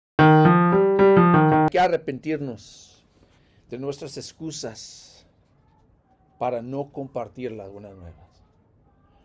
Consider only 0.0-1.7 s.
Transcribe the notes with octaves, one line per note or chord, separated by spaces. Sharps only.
D#3
F3
G3
G3
F3
D#3
D#3